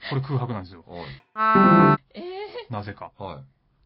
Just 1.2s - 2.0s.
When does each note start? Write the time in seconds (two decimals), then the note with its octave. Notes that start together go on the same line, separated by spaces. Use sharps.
1.38 A3
1.55 G3
1.63 F3
1.70 E3
1.79 D3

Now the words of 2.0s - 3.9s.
ええなぜか。は